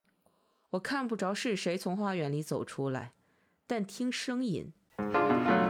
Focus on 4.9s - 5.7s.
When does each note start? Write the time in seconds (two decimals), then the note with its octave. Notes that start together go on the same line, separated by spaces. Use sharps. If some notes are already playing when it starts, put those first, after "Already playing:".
4.99 G#2
5.14 G#3 D4 F4
5.30 B2
5.46 F#3 A3 F4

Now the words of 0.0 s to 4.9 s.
我看不着是谁从花园里走出来，但听声音，